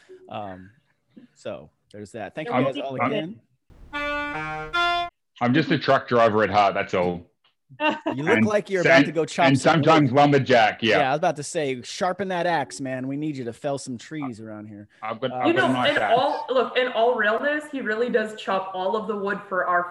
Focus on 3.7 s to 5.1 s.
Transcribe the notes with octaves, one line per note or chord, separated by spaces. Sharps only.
D4
D#3
F4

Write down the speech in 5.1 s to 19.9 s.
I'm just a truck driver at heart. That's all. You look And- like you're about to go chop and some wood. sometimes lumberjack. Yeah. Yeah, I was about to say, sharpen that axe, man. We need you to fell some trees around here. I've got. Uh, I've You know, in axe. all look, in all realness, he really does chop all of the wood for our